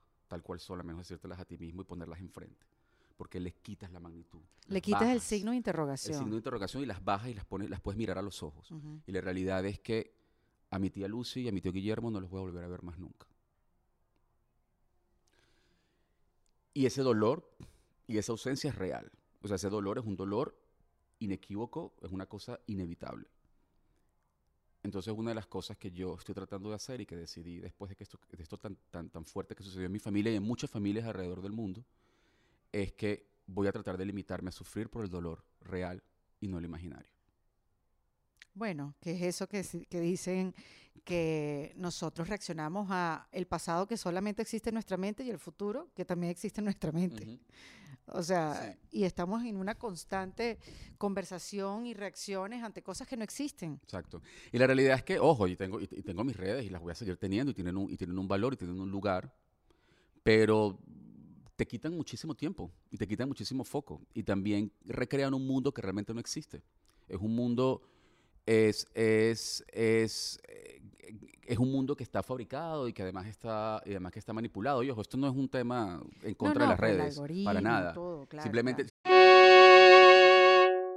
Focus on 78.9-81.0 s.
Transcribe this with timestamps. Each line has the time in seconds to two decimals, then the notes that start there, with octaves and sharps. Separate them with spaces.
79.09 F#4 C#5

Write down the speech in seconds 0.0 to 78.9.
tal cual son, a menos decírtelas a ti mismo y ponerlas enfrente. Porque les quitas la magnitud. Le quitas el signo de El interrogación. signo de interrogación y las bajas y las, pones, las puedes mirar a los ojos. Ujú. Y la realidad es que a mi tía Lucy y a mi tío Guillermo no los voy a volver a ver más nunca. Y ese dolor y esa ausencia es real. O sea, ese dolor es un dolor inequívoco, es una cosa inevitable. Entonces, una de las cosas que yo estoy tratando de hacer y que decidí después de que esto, de esto tan, tan, tan fuerte que sucedió en mi familia y en muchas familias alrededor del mundo, es que voy a tratar de limitarme a sufrir por el dolor real y no el imaginario. Bueno, que es eso que, que dicen que nosotros reaccionamos a el pasado que solamente existe en nuestra mente y el futuro que también existe en nuestra mente. O sea, Sí. y estamos en una constante conversación y reacciones ante cosas que no existen. Exacto. Y la realidad es que, ojo, y tengo, y y tengo mis redes y las voy a seguir teniendo y tienen, un, y tienen un valor y tienen un lugar, pero te quitan muchísimo tiempo y te quitan muchísimo foco y también recrean un mundo que realmente no existe. Es un mundo, es, es, es, eh, es un mundo que está fabricado y que además está, y además que está manipulado. Y ojo, esto no es un tema en contra no, de las redes, para nada. todo, claro, simplemente, claro.